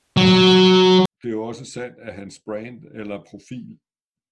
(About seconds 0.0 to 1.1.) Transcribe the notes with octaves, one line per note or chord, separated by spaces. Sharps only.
F#3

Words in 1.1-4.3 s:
det er jo også sandt, at hans brand eller profil,